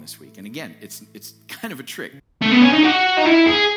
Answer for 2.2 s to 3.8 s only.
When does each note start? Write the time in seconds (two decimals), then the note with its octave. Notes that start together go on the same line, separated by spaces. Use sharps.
2.42 A3
2.52 B3
2.62 C#4
2.73 D#4
2.84 F#4
3.18 D#4
3.26 E4
3.47 G#4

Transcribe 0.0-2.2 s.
this week. And again, it's, it's kind of a trick